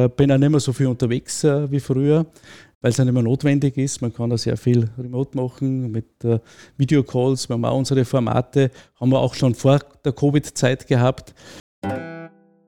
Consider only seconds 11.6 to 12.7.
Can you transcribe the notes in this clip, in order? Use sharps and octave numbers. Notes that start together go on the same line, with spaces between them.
G2
C3
E3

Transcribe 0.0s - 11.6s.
Bin auch nicht mehr so viel unterwegs wie früher. weil es ja nicht mehr notwendig ist. Man kann da sehr viel remote machen mit äh, Videocalls. Wir haben auch unsere Formate, haben wir auch schon vor der Covid-Zeit gehabt.